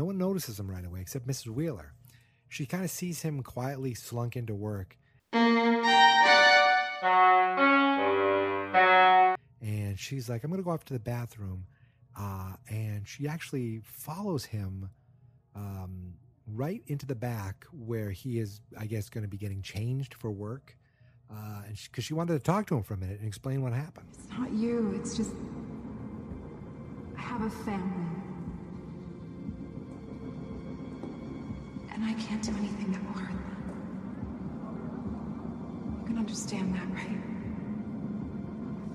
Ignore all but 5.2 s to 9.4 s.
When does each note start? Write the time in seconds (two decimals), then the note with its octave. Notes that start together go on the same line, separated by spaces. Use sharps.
5.33 A#3
5.84 G5 A#5
6.22 D5 F#5
7.03 F#3
7.58 C#4
7.98 G2
8.73 F#3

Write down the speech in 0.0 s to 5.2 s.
No one notices him right away except Mrs. Wheeler. She kind of sees him quietly slunk into work,